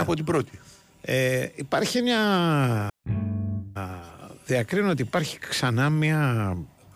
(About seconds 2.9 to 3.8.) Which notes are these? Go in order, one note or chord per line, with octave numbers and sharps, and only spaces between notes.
D2 G2 A3